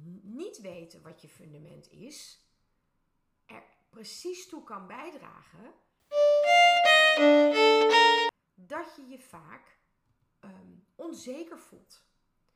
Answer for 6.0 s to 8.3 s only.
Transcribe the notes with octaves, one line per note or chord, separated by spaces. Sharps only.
D5
F5
D#5
D4
A4
A#4